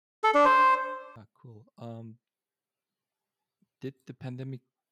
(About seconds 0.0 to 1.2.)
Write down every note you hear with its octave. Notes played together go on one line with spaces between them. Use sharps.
A4
D4
C5